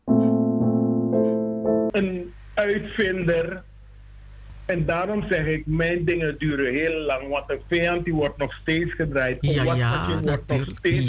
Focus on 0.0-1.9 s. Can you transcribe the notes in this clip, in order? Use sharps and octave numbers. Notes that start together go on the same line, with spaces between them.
A#2 A3 C4
A#2 A3 C4
A3 E4 A4 C5
A3 E4 A4 C5